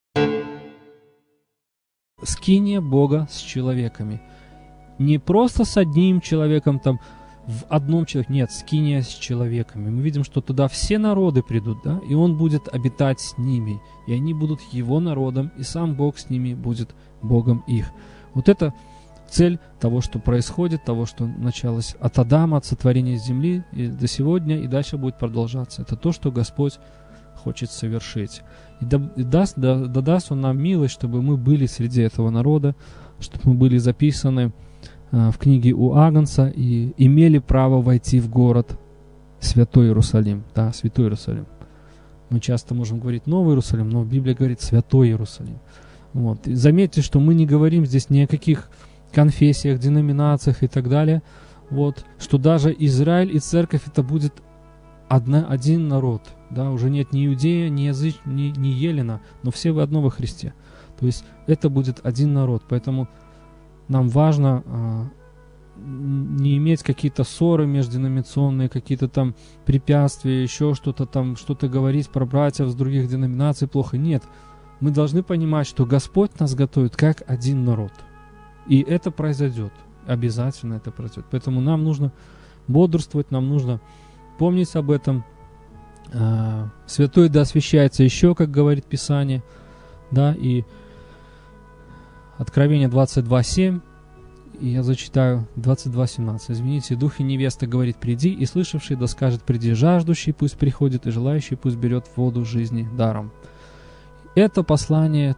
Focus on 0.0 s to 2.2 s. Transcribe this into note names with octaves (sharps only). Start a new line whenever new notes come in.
D2 D3